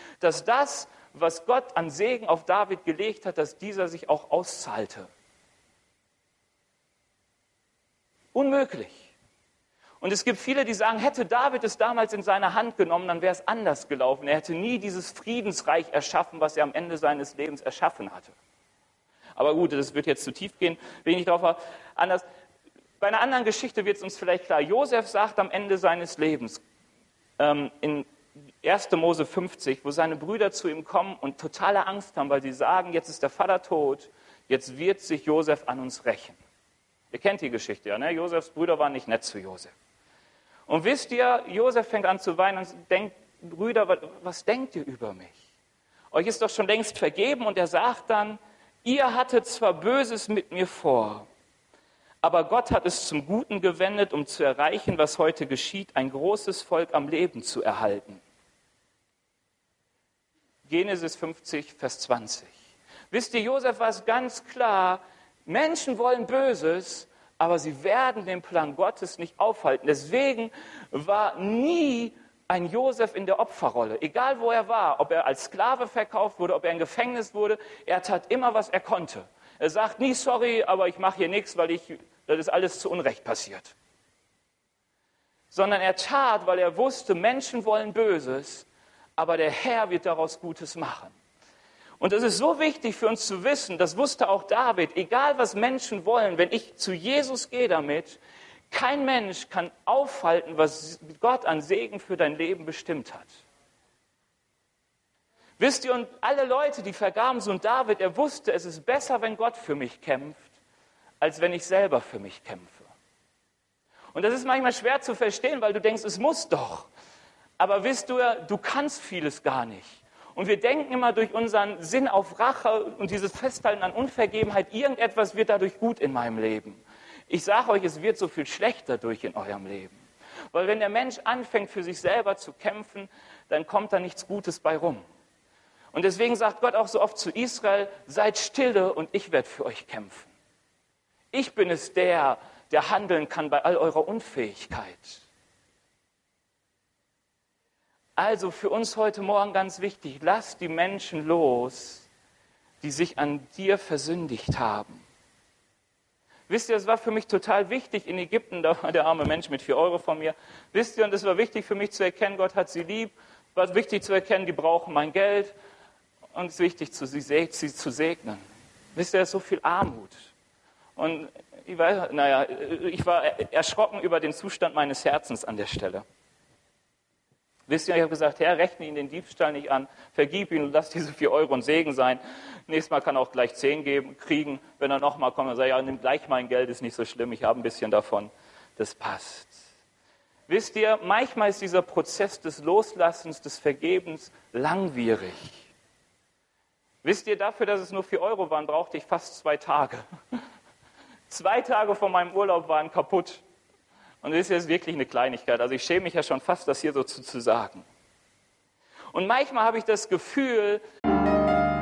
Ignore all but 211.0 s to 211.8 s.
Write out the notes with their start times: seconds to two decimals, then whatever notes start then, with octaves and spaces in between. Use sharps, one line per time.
211.04 D2 D3 G3 F5
211.26 D#5
211.47 F5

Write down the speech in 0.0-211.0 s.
dass das, was Gott an Segen auf David gelegt hat, dass dieser sich auch auszahlte. Unmöglich. Und es gibt viele, die sagen, hätte David es damals in seine Hand genommen, dann wäre es anders gelaufen. Er hätte nie dieses Friedensreich erschaffen, was er am Ende seines Lebens erschaffen hatte. Aber gut, das wird jetzt zu tief gehen, will ich drauf anders. Bei einer anderen Geschichte wird es uns vielleicht klar. Josef sagt am Ende seines Lebens, ähm, in 1. Mose 50, wo seine Brüder zu ihm kommen und totale Angst haben, weil sie sagen, jetzt ist der Vater tot, jetzt wird sich Josef an uns rächen. Ihr kennt die Geschichte ja, ne? Josefs Brüder waren nicht nett zu Josef. Und wisst ihr, Josef fängt an zu weinen und denkt, Brüder, was, was denkt ihr über mich? Euch ist doch schon längst vergeben und er sagt dann, ihr hattet zwar Böses mit mir vor, aber Gott hat es zum Guten gewendet, um zu erreichen, was heute geschieht, ein großes Volk am Leben zu erhalten. Genesis 50, Vers 20. Wisst ihr, Josef war es ganz klar, Menschen wollen Böses, aber sie werden den Plan Gottes nicht aufhalten. Deswegen war nie ein Josef in der Opferrolle, egal wo er war, ob er als Sklave verkauft wurde, ob er in Gefängnis wurde, er tat immer, was er konnte. Er sagt nie, sorry, aber ich mache hier nichts, weil ich, das ist alles zu Unrecht passiert. Sondern er tat, weil er wusste, Menschen wollen Böses, aber der Herr wird daraus Gutes machen. Und das ist so wichtig für uns zu wissen, das wusste auch David, egal was Menschen wollen, wenn ich zu Jesus gehe damit, kein Mensch kann aufhalten, was Gott an Segen für dein Leben bestimmt hat. Wisst ihr, und alle Leute, die vergaben so und David, er wusste, es ist besser, wenn Gott für mich kämpft, als wenn ich selber für mich kämpfe. Und das ist manchmal schwer zu verstehen, weil du denkst, es muss doch. Aber wisst du, du kannst vieles gar nicht. Und wir denken immer durch unseren Sinn auf Rache und dieses Festhalten an Unvergebenheit, irgendetwas wird dadurch gut in meinem Leben. Ich sage euch, es wird so viel schlechter durch in eurem Leben. Weil wenn der Mensch anfängt, für sich selber zu kämpfen, dann kommt da nichts Gutes bei rum. Und deswegen sagt Gott auch so oft zu Israel, seid stille und ich werde für euch kämpfen. Ich bin es der, der handeln kann bei all eurer Unfähigkeit. Also für uns heute Morgen ganz wichtig, lass die Menschen los, die sich an dir versündigt haben. Wisst ihr, es war für mich total wichtig in Ägypten, da war der arme Mensch mit vier Euro von mir. Wisst ihr, und es war wichtig für mich zu erkennen, Gott hat sie lieb. War wichtig zu erkennen, die brauchen mein Geld. Und es ist wichtig, sie, sie zu segnen. Wisst ihr, es ist so viel Armut. Und ich war, naja, ich war erschrocken über den Zustand meines Herzens an der Stelle. Wisst ihr, ich habe gesagt, Herr, rechne ihn den Diebstahl nicht an, vergib ihn und lass diese vier Euro ein Segen sein. Nächstes Mal kann er auch gleich zehn geben, kriegen. Wenn er nochmal kommt, dann sagt er, ja, nimm gleich mein Geld, ist nicht so schlimm, ich habe ein bisschen davon. Das passt. Wisst ihr, manchmal ist dieser Prozess des Loslassens, des Vergebens langwierig. Wisst ihr, dafür, dass es nur vier Euro waren, brauchte ich fast zwei Tage. Zwei Tage von meinem Urlaub waren kaputt. Und das ist jetzt wirklich eine Kleinigkeit. Also ich schäme mich ja schon fast, das hier so zu, zu sagen. Und manchmal habe ich das Gefühl,